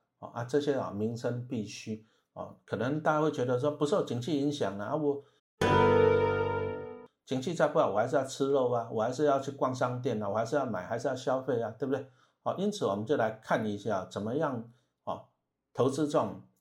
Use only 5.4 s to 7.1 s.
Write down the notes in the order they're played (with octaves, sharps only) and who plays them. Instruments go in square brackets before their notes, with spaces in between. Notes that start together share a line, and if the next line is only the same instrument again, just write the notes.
[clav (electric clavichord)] G1 [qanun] B3 [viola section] A4 A#4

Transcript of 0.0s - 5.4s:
啊这些啊民生必须啊，可能大家会觉得说不受景气影响啊，我